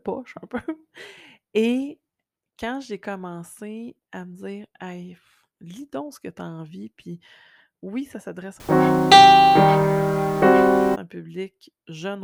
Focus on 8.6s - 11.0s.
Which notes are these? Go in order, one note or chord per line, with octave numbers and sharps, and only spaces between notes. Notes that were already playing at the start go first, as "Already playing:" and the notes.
D#3 F#3 C4 F#4
G4
D#3 G3 D#4
G3 C4 F#4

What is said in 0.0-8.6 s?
poche un peu. Et quand j'ai commencé à me dire, hey, lis donc ce que tu as envie, puis oui, ça s'adresse